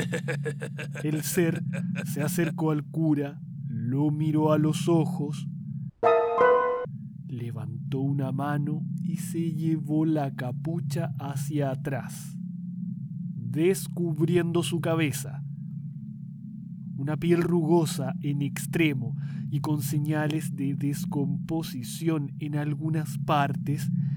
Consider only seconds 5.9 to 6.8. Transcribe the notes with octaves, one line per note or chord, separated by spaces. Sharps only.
A#4 E5 F5 A5 D#6
B4 C6